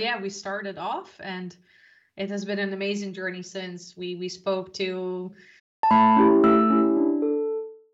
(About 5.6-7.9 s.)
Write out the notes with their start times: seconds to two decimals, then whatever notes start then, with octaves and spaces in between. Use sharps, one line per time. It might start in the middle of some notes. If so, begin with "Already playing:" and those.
5.83 A5
5.91 A3 B5
6.17 C#4 E4 G4
6.44 A3 E6
6.70 C#4 E4 G4
6.97 D4
7.22 A4